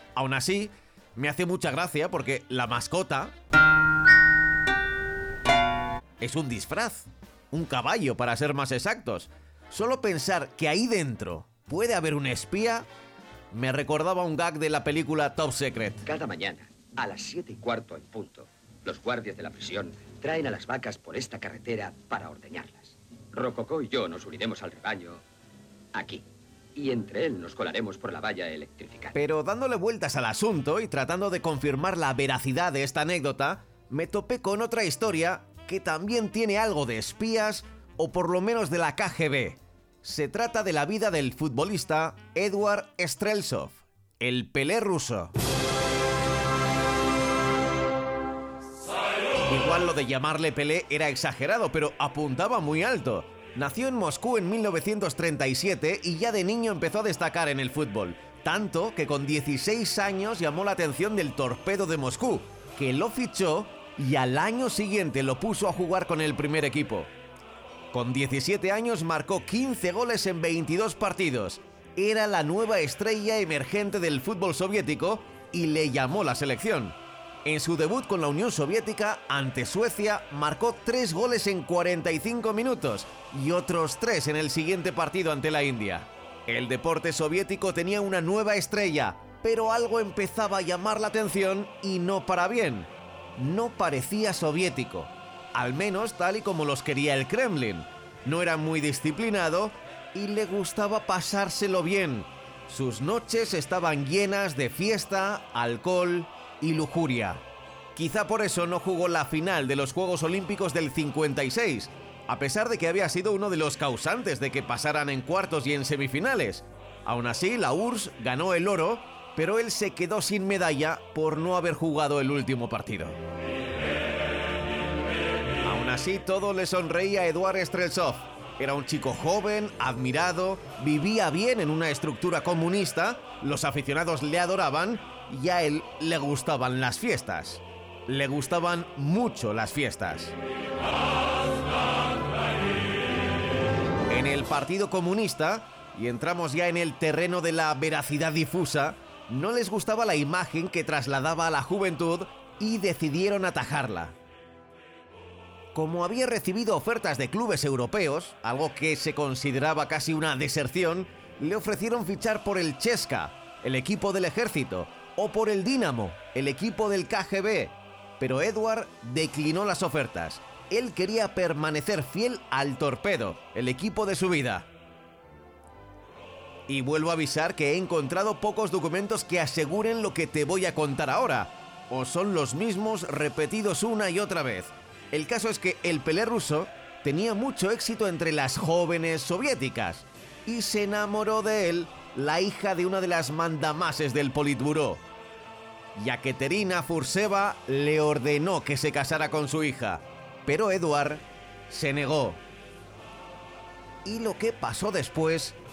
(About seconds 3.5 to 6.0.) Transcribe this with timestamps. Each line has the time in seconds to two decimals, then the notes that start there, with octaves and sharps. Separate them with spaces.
3.53 D#3 F6
4.05 F#6 A#6
4.67 G4
5.45 B2 F5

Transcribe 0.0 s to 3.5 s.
Aún así, me hace mucha gracia porque la mascota